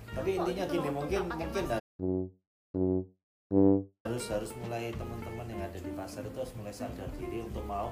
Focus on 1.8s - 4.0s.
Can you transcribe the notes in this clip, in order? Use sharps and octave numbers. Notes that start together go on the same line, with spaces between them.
F#2
F#2
G2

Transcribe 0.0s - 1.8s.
tapi intinya gitu gini mungkin nggak mungkin masker?